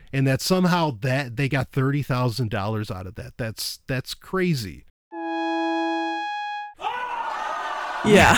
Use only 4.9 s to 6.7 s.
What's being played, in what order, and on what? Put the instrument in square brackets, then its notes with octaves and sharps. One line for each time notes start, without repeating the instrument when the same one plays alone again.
[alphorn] E4 [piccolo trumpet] G#5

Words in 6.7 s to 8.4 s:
yeah.